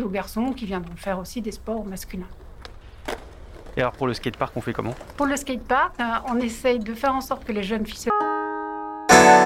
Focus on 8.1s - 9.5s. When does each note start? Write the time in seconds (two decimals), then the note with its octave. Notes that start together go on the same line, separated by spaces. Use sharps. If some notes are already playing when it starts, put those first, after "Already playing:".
Already playing: G#4
8.20 D#4
9.09 D3 F#3 B3 D4 E4 A4
9.23 D4